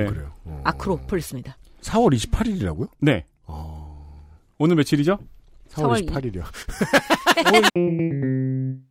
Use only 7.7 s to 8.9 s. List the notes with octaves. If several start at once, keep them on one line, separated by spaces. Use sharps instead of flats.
F3
E3
E3
C#3
C3